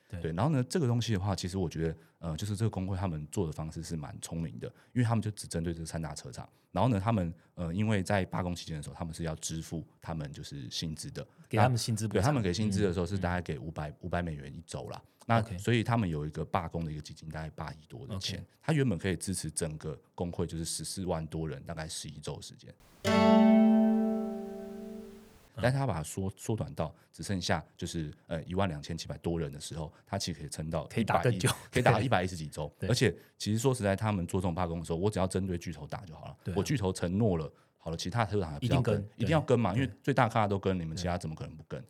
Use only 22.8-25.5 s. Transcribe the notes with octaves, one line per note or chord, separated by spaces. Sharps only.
G3 A3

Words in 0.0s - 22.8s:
对，然后呢，这个东西的话，其实我觉得，呃，就是这个工会他们做的方式是蛮聪明的，因为他们就只针对这三大车厂，然后呢，他们呃，因为在罢工期间的时候，他们是要支付他们就是薪资的，给他们薪资，对他们给薪资的时候是大概给五百五百美元一周啦。那所以他们有一个罢工的一个基金，大概八亿多的钱。他原本可以支持整个工会，就是十四万多人，大概十一周时间。